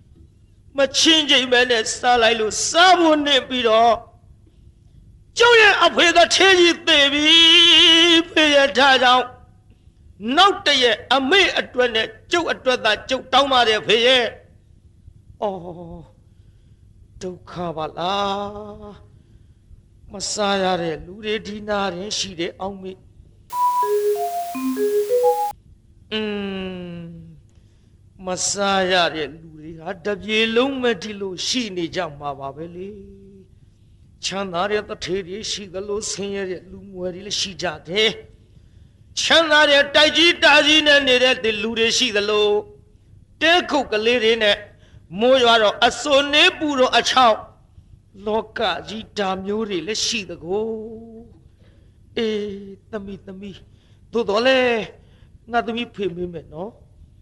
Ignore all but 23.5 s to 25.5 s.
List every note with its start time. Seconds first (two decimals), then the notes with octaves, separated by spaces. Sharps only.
23.53 B5
23.83 G#4
24.16 F5
24.55 C4
24.76 G#4
25.09 B4
25.23 G#5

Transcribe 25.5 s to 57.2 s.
อืมမစားရတဲ့လူတွေဟာတပြေလုံးမဲ့ဒီလိုရှိနေကြမှာပါပဲလေချမ်းသာတဲ့တထေးတွေရှိသလိုဆင်းရဲတဲ့လူငွယ်တွေလည်းရှိကြတယ်ချမ်းသာတဲ့တိုက်ကြီးတာကြီးနဲ့နေတဲ့ဒီလူတွေရှိသလိုတဲခုတ်ကလေးတွေနဲ့မိုးရွာတော့အစွန်နေပူတော့အချောက်လောကကြီးဓာမျိုးတွေလည်းရှိသကိုအေးသမီးသမီးသို့တော်လဲငါသမီးဖေမေးမယ်နော်